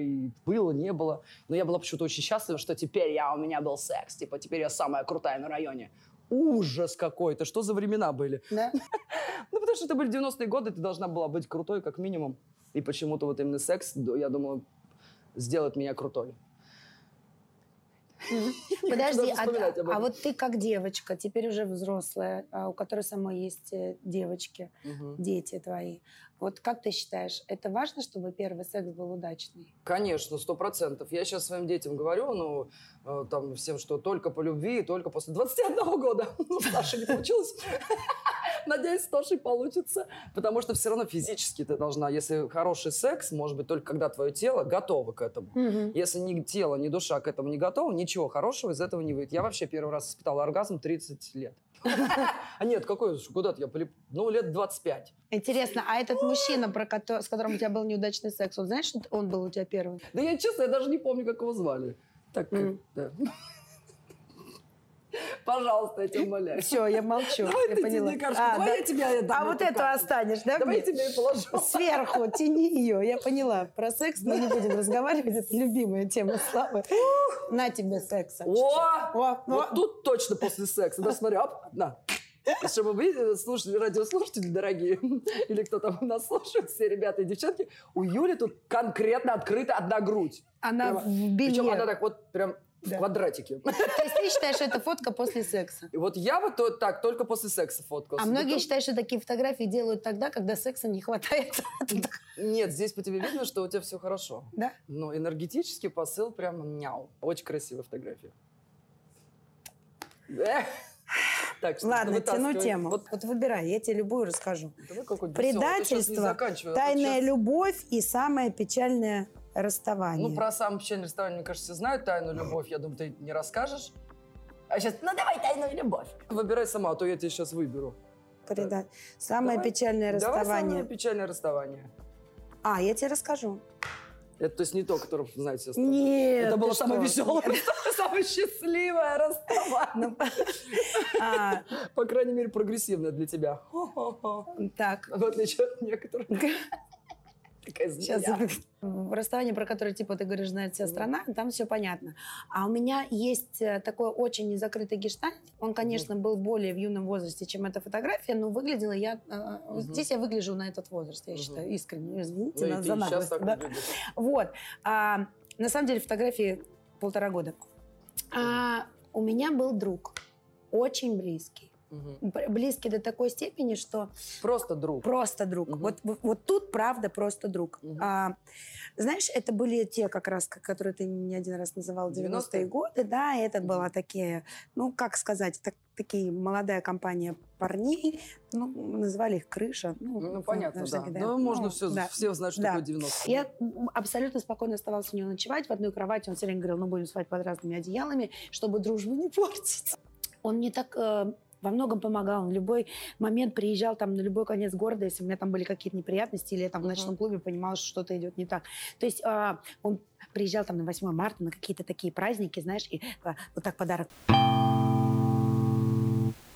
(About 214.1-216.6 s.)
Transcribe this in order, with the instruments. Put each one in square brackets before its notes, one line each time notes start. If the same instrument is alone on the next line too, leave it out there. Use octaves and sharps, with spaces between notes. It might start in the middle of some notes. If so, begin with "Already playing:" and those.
[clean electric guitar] A2 C3 G5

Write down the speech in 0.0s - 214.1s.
И было, не было. Но я была почему-то очень счастлива, что теперь я, у меня был секс. Типа, теперь я самая крутая на районе. Ужас какой-то. Что за времена были? Да? Ну, потому что это были 90-е годы, ты должна была быть крутой, как минимум. И почему-то вот именно секс, я думаю, сделает меня крутой. Подожди, а, а вот ты как девочка, теперь уже взрослая, а у которой самой есть э, девочки, дети твои. Вот как ты считаешь, это важно, чтобы первый секс был удачный? Конечно, сто процентов. Я сейчас своим детям говорю, ну, э, там, всем, что только по любви, только после 21 года. Ну, Саша не получилось. Надеюсь, с Тошей получится. Потому что все равно физически ты должна, если хороший секс, может быть, только когда твое тело готово к этому. Если ни тело, ни душа к этому не готовы, ничего хорошего из этого не выйдет. Я вообще первый раз испытала оргазм 30 лет. А нет, какой, куда-то я полип... Ну, лет 25. Интересно, а этот мужчина, про кото- с которым у тебя был неудачный секс, он знаешь, он был у тебя первый? Да я, честно, я даже не помню, как его звали. Так, Мгм. да. Пожалуйста, я тебя умоляю. Все, я молчу, Давай я ты поняла. тяни А, давай да. я тебе дам А вот эту карточку. останешь, да? Давай мне? я тебе ее положу. Сверху, тяни ее, я поняла. Про секс мы не будем разговаривать, это любимая тема Славы. На тебе секса. О! О, Вот тут точно после секса. Да, смотри, оп, на. Чтобы вы, слушатели, радиослушатели дорогие, или кто там нас слушает, все ребята и девчонки, у Юли тут конкретно открыта одна грудь. Она Прямо. в белье. Причем она так вот прям в Да. квадратике. То есть ты считаешь, что это фотка после секса? И вот я вот то- так, только после секса фоткался. А Ну, многие то- считают, что такие фотографии делают тогда, когда секса не хватает. Нет, здесь по тебе видно, что у тебя все хорошо. Да? Но энергетический посыл прям няу. Очень красивая фотография. Так, Ладно, тяну тему. Вот Вот выбирай, я тебе любую расскажу. давай Предательство, а тайная любовь и самое печальное расставание. Ну, про самое печальное расставание, мне кажется, все знают тайную любовь. Я думаю, ты не расскажешь. А сейчас, ну давай тайную любовь. Выбирай сама, а то я тебе сейчас выберу. Преда- Самое Давай. печальное Давай расставание. самое печальное расставание. А, я тебе расскажу. Это то есть не то, которое знаете остальное. Нет, Это было самое что? веселое, самое счастливое расставание. А, По крайней мере, прогрессивное для тебя. Так, В отличие от некоторых. Такая Сейчас расставание, про которое, типа, ты говоришь, знает вся страна, там все понятно. А у меня есть э, такой очень незакрытый гештальт. Он, конечно, был более в юном возрасте, чем эта фотография, но выглядела я... Мгм. Здесь я выгляжу на этот возраст, я Мгм. считаю, искренне. Извините Ну, за наглость. да. Вот. А, на самом деле фотографии полтора года. А, у меня был друг, очень близкий. Б- Близкий до такой степени, что Просто друг. Просто друг. Мгм. Вот, вот, тут правда просто друг. Мгм. А, знаешь, это были те как раз, которые ты не один раз называл 90-е 90-е? годы, да, это Мгм. была такие, ну, как сказать, так- такие молодая компания парней, ну, называли их крыша. Ну, Ну, понятно, знаешь, да. такие, Ну, можно Ну, все, да. все знают, что Да. такое 90 Я абсолютно спокойно оставалась у него ночевать в одной кровати. Он все время говорил, ну, будем спать под разными одеялами, чтобы дружбу не портить. Он мне так э, во многом помогал. Он в любой момент приезжал там на любой конец города, если у меня там были какие-то неприятности, или я там в ночном клубе понимала, что что-то идет не так. То есть а, он приезжал там на 8 марта, на какие-то такие праздники, знаешь, и а, вот так подарок